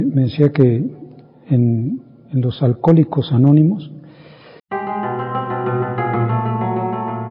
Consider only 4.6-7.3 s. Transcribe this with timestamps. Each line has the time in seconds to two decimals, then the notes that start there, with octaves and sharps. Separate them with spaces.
4.71 G#3 G4
4.87 G#3
5.03 B2
5.19 C4
5.35 C4
5.50 B2
5.66 B2
5.82 B2
5.98 A#2 G#4
6.13 A#2
6.29 A3
6.45 A3
6.61 F#3
6.76 F#3
6.93 A3
7.08 A#2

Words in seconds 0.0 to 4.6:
me decía que en, en los alcohólicos anónimos,